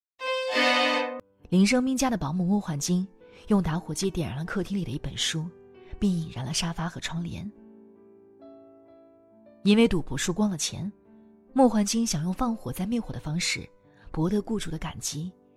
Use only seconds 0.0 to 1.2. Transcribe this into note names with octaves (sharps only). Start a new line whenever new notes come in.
C5
B3 D4 C5 D#5 F#5 A5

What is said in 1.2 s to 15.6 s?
林生斌家的保姆莫焕晶用打火机点燃了客厅里的一本书，并引燃了沙发和窗帘。因为赌博输光了钱，莫焕晶想用放火再灭火的方式博得雇主的感激。